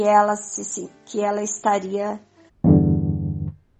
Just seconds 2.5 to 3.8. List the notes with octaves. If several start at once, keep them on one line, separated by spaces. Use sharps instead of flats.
E2 G2 D3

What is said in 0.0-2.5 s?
ela, se, que ela estaria